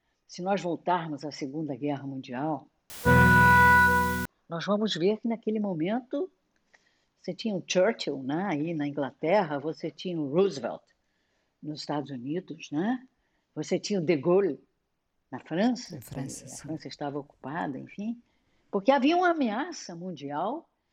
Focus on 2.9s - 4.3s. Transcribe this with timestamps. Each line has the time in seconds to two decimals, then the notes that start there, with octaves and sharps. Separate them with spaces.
3.05 E2 B2 F#3 B3 B4